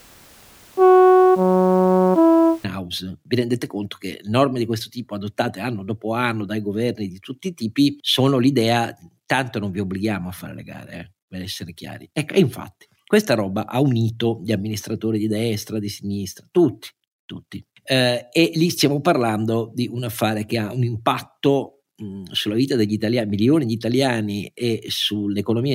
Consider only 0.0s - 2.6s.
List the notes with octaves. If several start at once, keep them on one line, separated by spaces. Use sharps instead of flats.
F#4
F#3
E4